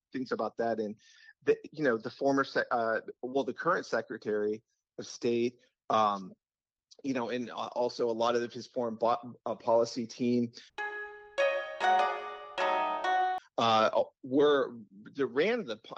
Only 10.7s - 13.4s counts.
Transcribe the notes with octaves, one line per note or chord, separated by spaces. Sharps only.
G#4
C#5 D#5 G5
G#3 A#3 F#4 F#5
G#4 D5
F#3 G3 A3 D#4
F#4